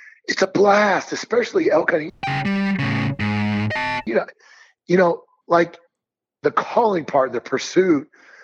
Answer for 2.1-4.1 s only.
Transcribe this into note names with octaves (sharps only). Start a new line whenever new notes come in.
C#3 G5
G3
A2 C#3
G#2
D#5 A5